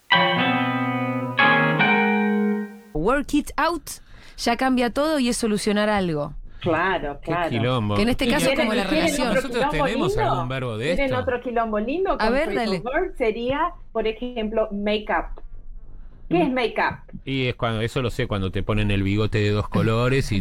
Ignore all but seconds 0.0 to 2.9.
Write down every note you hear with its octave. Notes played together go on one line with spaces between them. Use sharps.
F3 C#5 G5 B5
B2 B3 C4
D#3 A#3 C4 C#4 G#4 C#5
G#3 A#4 F#5 G5